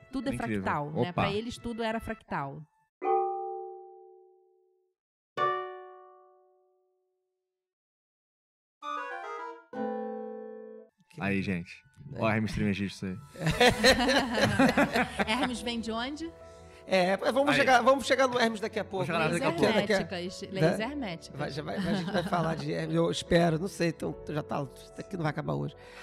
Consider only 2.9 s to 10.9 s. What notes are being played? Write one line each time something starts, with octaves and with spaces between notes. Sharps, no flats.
F#4 G#4 A4 G5 C#6
F#4 D5
D4 D6 D#6
B4 C#5
F4 G5
G#4 A#4 E5
E4 A#4
A3 C4 B4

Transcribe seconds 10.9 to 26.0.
Aí, gente. É. Ó, Hermes Trismegisto aí. Hermes vem de onde? É, vamos Aí. chegar, vamos chegar no Hermes daqui a pouco. chegar Leis daqui a pouco. A- herméticas. Leis herméticas. Vai, já vai- a gente vai falar de Hermes, eu espero, não sei, então já tá, isso aqui não vai acabar hoje.